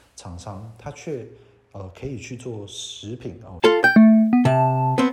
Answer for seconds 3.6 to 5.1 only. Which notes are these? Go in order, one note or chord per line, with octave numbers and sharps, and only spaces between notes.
F4 A4 A5
G5 G6
A3
B3
C3 A5
B3 C4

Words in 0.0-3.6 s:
厂商，它却呃可以去做食品哦。